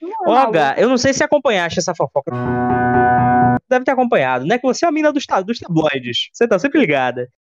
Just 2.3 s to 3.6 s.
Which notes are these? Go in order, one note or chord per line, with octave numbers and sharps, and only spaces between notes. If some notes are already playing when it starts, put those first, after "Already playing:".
Already playing: B2 F#4
B2
B2
B2
B2
B2